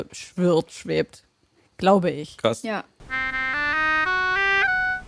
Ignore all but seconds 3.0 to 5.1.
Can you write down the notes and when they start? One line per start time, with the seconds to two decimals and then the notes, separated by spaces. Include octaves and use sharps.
3.11 C4
3.32 C4
3.53 D4
3.73 D#4
4.06 F#4
4.36 G4
4.63 G5
4.68 F#5